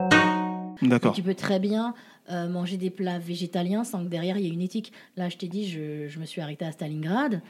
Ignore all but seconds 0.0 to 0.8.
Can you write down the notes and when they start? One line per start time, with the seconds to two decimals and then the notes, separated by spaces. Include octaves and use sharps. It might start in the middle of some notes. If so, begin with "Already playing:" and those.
Already playing: F#3 C5
0.11 D#4 F#4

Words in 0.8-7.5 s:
D'accord. Tu peux très bien euh, manger des plats végétaliens sans que derrière il y ait une éthique. Là, je t'ai dit, je, je me suis arrêtée à Stalingrad.